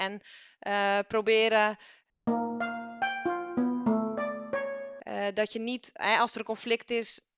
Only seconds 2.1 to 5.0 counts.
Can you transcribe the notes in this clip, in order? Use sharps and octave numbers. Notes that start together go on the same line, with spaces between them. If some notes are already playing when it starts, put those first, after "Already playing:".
A#3
F5
G5
F4
B3
A3
D5
C#5